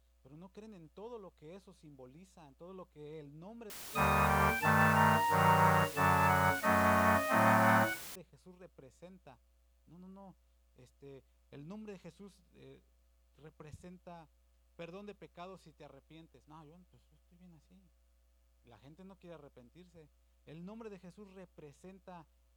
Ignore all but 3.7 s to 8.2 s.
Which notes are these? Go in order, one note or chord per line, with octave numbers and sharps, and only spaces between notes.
D#2 D3 G3 D#6
G5
G2 D#3 A3 A5
A#5
G2 D#3 F#3
F#2 D3 F#3 A5
F#5
F#2 F#3 A3 D#5
A2 F#3 A3 C4
F#5